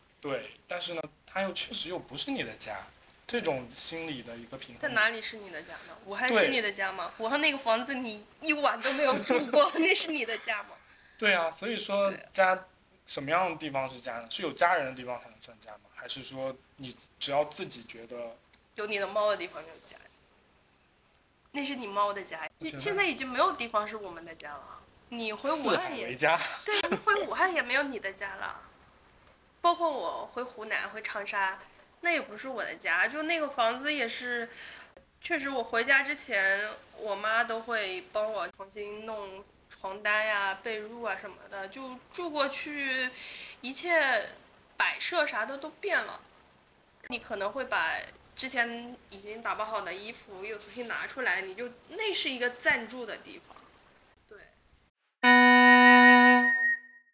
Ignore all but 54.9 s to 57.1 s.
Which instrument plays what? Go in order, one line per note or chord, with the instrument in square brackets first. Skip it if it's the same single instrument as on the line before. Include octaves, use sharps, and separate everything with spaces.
[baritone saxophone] B3 [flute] A#6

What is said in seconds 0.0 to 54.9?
对，但是呢，他又确实又不是你的家，这种心理的一个平衡。在哪里是你的家呢？武汉是你的家吗？武汉那个房子你一晚都没有住过， 那是你的家吗？对啊，所以说家什么样的地方是家呢？是有家人的地方才能算家吗？还是说你只要自己觉得有你的猫的地方就是家，那是你猫的家。现在已经没有地方是我们的家了。你回武汉也为家。对，你回武汉也没有你的家了。包括我回湖南、回长沙，那也不是我的家，就那个房子也是，确实我回家之前，我妈都会帮我重新弄床单呀、被褥啊什么的，就住过去，一切摆设啥的都变了。你可能会把之前已经打包好的衣服又重新拿出来，你就那是一个暂住的地方。对，